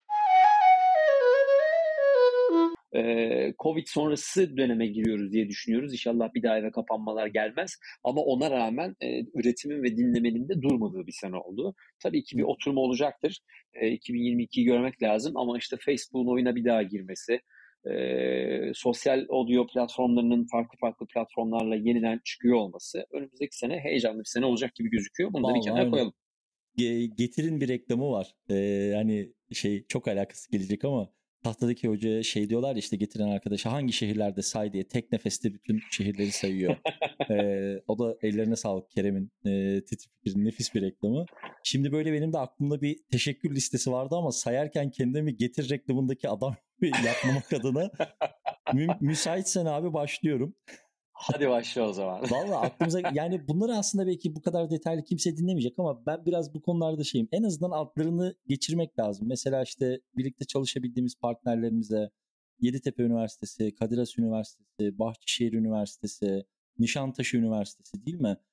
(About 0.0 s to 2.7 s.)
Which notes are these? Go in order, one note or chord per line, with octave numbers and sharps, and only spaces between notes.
G#5
F#5
G#5
F#5
F#5
D#5
C#5
B4
C#5
C#5
D#5
E5
D#5
C#5
B4
B4
E4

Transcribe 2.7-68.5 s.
Ee, Covid sonrası döneme giriyoruz diye düşünüyoruz. İnşallah bir daha eve kapanmalar gelmez. Ama ona rağmen e, üretimin ve dinlemenin de durmadığı bir sene oldu. Tabii ki bir oturma olacaktır. E, 2022'yi görmek lazım ama işte Facebook'un oyuna bir daha girmesi, e, sosyal audio platformlarının farklı farklı platformlarla yeniden çıkıyor olması önümüzdeki sene heyecanlı bir sene olacak gibi gözüküyor. Bunu da Vallahi bir kenara öyle. koyalım. Ge- Getir'in bir reklamı var. Ee, hani şey çok alakası gelecek ama tahtadaki hoca şey diyorlar işte getiren arkadaşa hangi şehirlerde say diye tek nefeste bütün şehirleri sayıyor. Ee, o da ellerine sağlık Kerem'in e, Titi Fikir'in nefis bir reklamı. Şimdi böyle benim de aklımda bir teşekkür listesi vardı ama sayarken kendimi Getir reklamındaki adam yapmamak adına mü- müsaitsen abi başlıyorum. Hadi başla o zaman. Valla aklımıza yani bunları aslında belki bu kadar detaylı kimse dinlemeyecek ama ben biraz bu konularda şeyim. En azından altlarını geçirmek lazım. Mesela işte birlikte çalışabildiğimiz partnerlerimize Yeditepe Üniversitesi, Kadir Has Üniversitesi, Bahçeşehir Üniversitesi, Nişantaşı Üniversitesi değil mi?